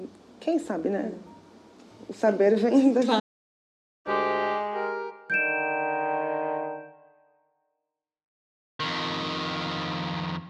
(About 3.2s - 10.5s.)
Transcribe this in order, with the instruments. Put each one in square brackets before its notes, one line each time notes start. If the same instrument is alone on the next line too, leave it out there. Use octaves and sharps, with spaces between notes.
[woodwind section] D2 G4 [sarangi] G#3
[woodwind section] G4 A#4
[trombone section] D3 D#3 [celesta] G6 D7 E7
[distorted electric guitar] F2 D#3